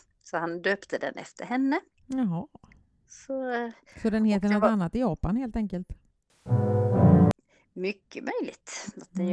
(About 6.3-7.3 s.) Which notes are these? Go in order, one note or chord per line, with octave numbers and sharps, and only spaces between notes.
G#2 B2
F#2 A#2 D3 F3 G3 B3